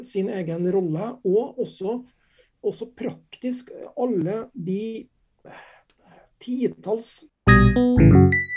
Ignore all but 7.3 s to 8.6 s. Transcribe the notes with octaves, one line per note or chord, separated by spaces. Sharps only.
A#1 B2 G3 D#6 G#6 A#6
B3
A#1 A2 C#3 E3
F#2 C#3 F#4
B6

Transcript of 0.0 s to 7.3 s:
sin egen rolle, og også, også, praktisk alle de titalls